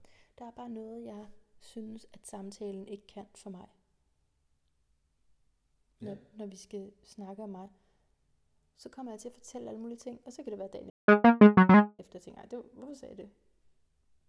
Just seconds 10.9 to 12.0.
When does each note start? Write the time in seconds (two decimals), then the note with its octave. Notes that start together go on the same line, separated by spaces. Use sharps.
11.08 G#3
11.24 A#3
11.41 G#3
11.57 F#3
11.69 F#3
11.74 G#3